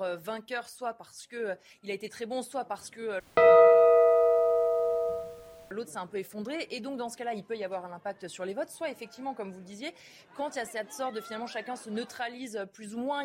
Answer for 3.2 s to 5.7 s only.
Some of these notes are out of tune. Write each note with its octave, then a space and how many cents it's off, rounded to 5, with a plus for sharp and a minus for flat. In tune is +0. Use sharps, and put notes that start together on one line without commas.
A#4 +35 E5 +0 D#6 +0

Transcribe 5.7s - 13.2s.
l'autre s'est un peu effondré. Et donc, dans ce cas-là, il peut y avoir un impact sur les votes. Soit, effectivement, comme vous le disiez, quand il y a cette sorte de finalement chacun se neutralise plus ou moins, il